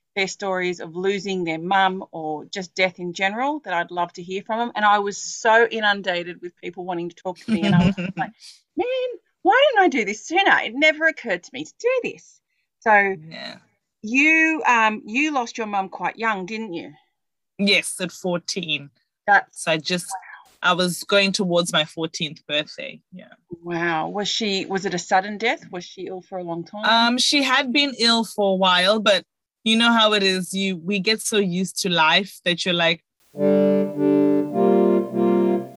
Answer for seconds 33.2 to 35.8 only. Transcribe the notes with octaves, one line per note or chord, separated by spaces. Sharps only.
D3 G3 D4
D3 G3 D4
C3 G3 A#3 F4
C3 G3 A#3 F4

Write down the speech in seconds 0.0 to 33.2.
their stories of losing their mum or just death in general, that I'd love to hear from them. And I was so inundated with people wanting to talk to me, and I was like, man, why didn't I do this sooner? It never occurred to me to do this. So yeah. you um you lost your mum quite young, didn't you? Yes, at 14. That's So I just I was going towards my 14th birthday. Yeah. wow. Was she was it a sudden death? Was she ill for a long time? Um she had been ill for a while, but you know how it is. You we get so used to life that you're like,